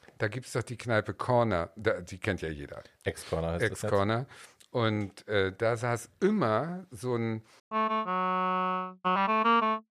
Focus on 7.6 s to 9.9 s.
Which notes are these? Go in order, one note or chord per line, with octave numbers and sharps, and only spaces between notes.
A3
A3
F#3
F#3
G3
A3
A#3
A3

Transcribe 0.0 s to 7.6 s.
da gibt's doch die Kneipe Corner, da, die kennt ja jeder. Ex-Corner heißt. Ex-Corner. Und äh, da saß immer so ein